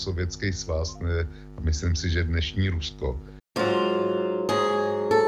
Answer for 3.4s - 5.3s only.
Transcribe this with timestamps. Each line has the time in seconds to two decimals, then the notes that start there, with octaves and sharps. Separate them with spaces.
3.56 G#2 F#3 F4
4.49 G#2 F#3 G#4
5.11 A4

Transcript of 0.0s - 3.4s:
Sovětský svaz ne, a myslím si, že dnešní Rusko.